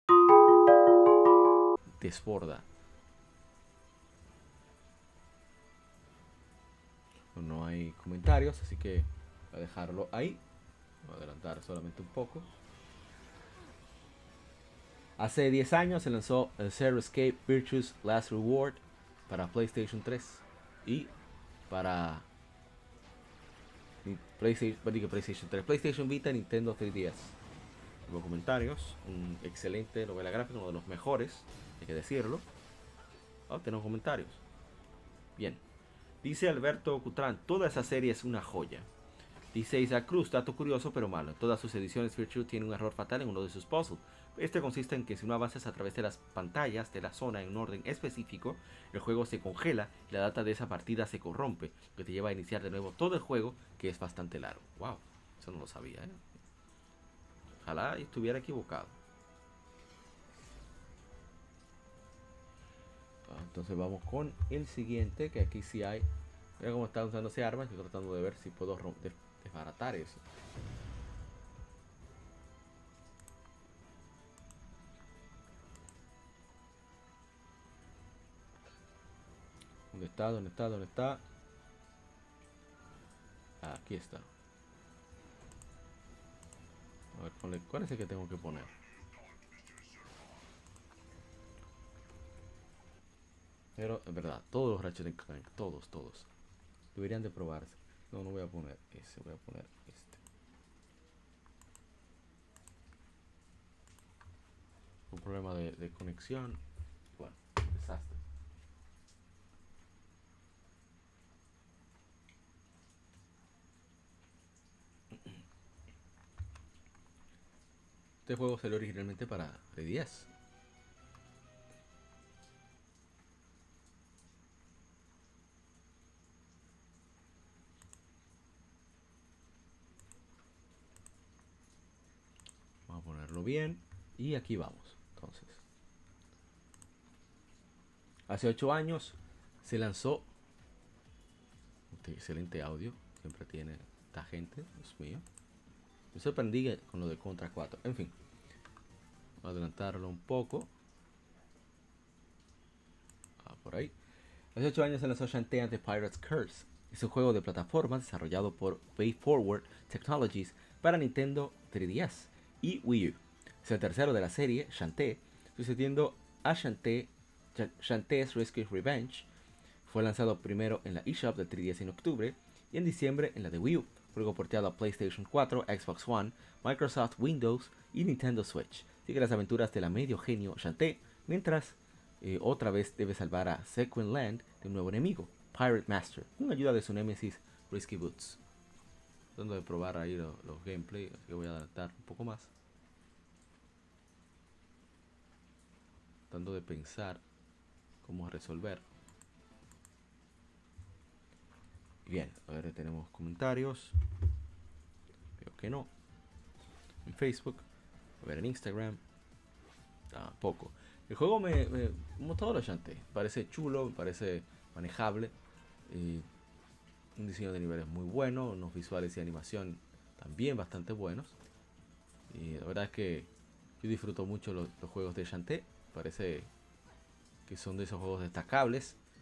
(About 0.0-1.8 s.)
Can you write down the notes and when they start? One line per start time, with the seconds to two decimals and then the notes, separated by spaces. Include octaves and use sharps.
0.09 F4 C6 D#6
0.29 G#4 G5 B5
0.48 F4
0.67 D5 F5
0.87 F4
1.06 G#4 G#5 C6
1.25 F4 B5 D6
1.45 D5 G#5 C6